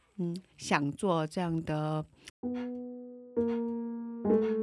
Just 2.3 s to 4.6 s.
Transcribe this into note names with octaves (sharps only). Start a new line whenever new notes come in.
B3
A#3
G#3
A3